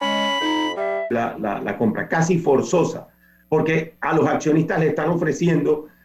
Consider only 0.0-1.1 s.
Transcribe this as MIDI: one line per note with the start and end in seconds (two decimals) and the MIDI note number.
0.01 0.25 56
0.01 0.40 61
0.01 0.72 83
0.41 0.76 41
0.41 0.66 63
0.77 1.00 55
0.77 1.06 76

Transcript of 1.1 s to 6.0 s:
la, la compra, casi forzosa porque a los accionistas le están ofreciendo